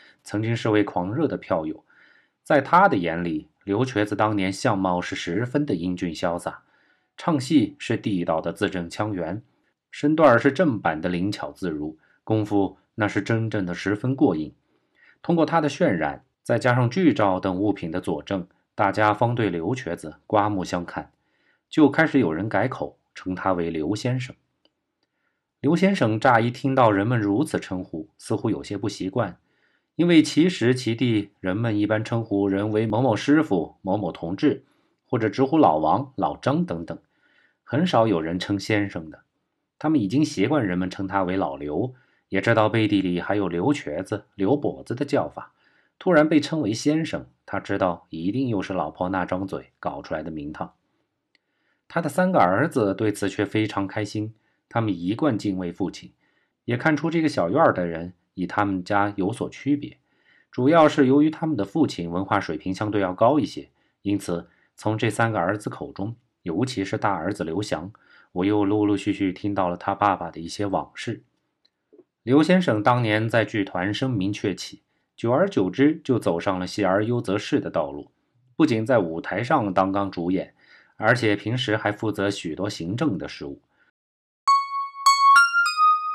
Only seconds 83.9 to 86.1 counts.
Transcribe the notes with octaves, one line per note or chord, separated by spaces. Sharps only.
C#6
C#6
F6
D#6